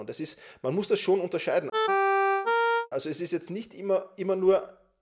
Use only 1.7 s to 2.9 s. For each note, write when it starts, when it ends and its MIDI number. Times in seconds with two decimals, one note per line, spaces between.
1.74 1.84 69
1.88 2.41 67
2.46 2.79 70